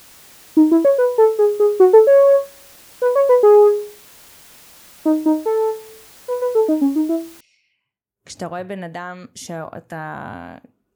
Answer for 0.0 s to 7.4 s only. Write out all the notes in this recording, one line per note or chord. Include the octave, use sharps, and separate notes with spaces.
D#4
E4
C#5
B4
A4
G#4
G#4
F#4
A4
C#5
B4
C#5
B4
G#4
D#4
D#4
A4
B4
B4
A4
D#4
C#4
D#4
E4